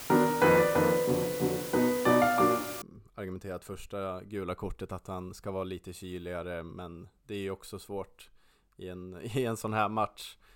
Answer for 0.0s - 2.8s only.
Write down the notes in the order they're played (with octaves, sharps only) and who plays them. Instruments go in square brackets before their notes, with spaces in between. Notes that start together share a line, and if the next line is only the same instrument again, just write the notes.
[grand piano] D#3 F#3 B3 D4 A#4
F2 D#3 A#3 D#4 B4
D5
F2 D#3 A#3 D#4 B4
F2 D3 F#3
F2 D3 F#3
B2 F#3 B3 D#4 B4
B2 F#3 B3 D#4 D5
F5
A#2 F#3 D4 D6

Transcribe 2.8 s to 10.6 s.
argumentera att första gula kortet att han ska vara lite kyligare, men det är ju också svårt i en, i en sån här match.